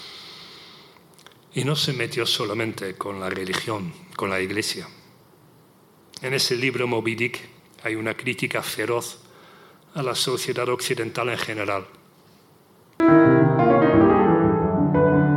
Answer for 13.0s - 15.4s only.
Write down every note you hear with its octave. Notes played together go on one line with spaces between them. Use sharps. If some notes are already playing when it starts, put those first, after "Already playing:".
Already playing: E4
D#3
C3
D#3
A#3 F4
C#4
A#3
D#4
G2 E4
G4
G3 G#4
A4
E3
G2
F#2
D3
F#2 B4
D3